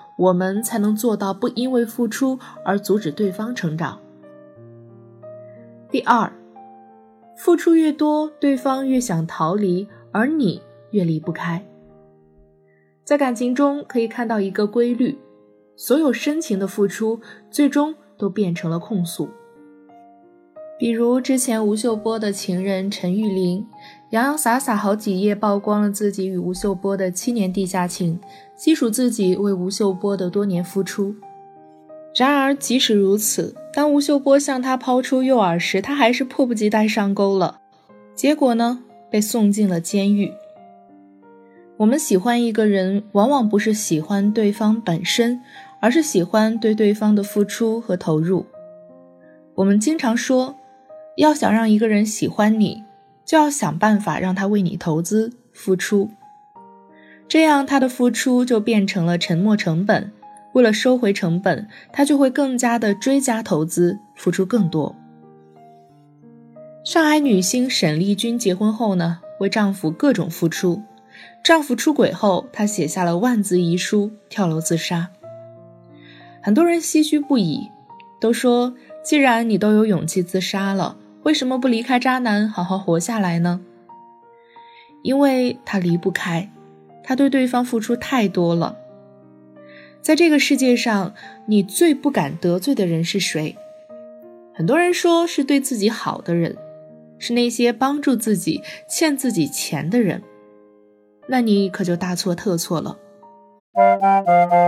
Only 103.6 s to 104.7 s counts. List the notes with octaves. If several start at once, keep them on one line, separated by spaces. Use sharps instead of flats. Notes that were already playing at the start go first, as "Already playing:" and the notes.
G3 F5
G3 G5
F3 F5
F3 F5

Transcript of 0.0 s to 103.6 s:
我们才能做到不因为付出而阻止对方成长。第二，付出越多，对方越想逃离，而你越离不开。在感情中可以看到一个规律：所有深情的付出，最终都变成了控诉。比如之前吴秀波的情人陈玉玲，洋洋洒洒好几页曝光了自己与吴秀波的七年地下情，细数自己为吴秀波的多年付出。然而即使如此，当吴秀波向他抛出诱饵时，他还是迫不及待上钩了。结果呢，被送进了监狱。我们喜欢一个人，往往不是喜欢对方本身，而是喜欢对对方的付出和投入。我们经常说。要想让一个人喜欢你，就要想办法让他为你投资付出，这样他的付出就变成了沉没成本。为了收回成本，他就会更加的追加投资，付出更多。上海女星沈丽君结婚后呢，为丈夫各种付出。丈夫出轨后，她写下了万字遗书，跳楼自杀。很多人唏嘘不已，都说：既然你都有勇气自杀了。为什么不离开渣男，好好活下来呢？因为他离不开，他对对方付出太多了。在这个世界上，你最不敢得罪的人是谁？很多人说是对自己好的人，是那些帮助自己、欠自己钱的人。那你可就大错特错了。